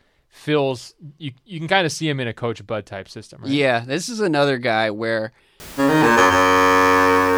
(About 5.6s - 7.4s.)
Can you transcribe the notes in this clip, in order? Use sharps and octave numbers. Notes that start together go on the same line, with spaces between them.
C#3
D#3
A#2
F#2
F#2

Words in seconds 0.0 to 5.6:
fills. You you can kind of see him in a Coach Bud type system, right? Yeah, this is another guy where